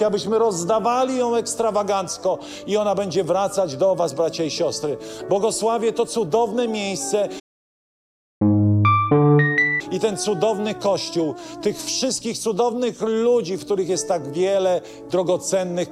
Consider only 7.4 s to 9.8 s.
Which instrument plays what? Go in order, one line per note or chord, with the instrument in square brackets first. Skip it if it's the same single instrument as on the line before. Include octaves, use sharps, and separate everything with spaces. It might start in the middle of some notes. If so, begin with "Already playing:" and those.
[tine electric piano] G#2
D6
D3
A#6
B6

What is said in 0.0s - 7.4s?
abyśmy rozdawali ją ekstrawagancko i ona będzie wracać do Was, bracia i siostry. Błogosławię to cudowne miejsce